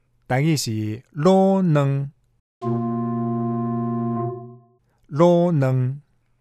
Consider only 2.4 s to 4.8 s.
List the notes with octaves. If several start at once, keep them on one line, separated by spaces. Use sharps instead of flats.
B2 A#3 F4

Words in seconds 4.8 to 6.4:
卤能。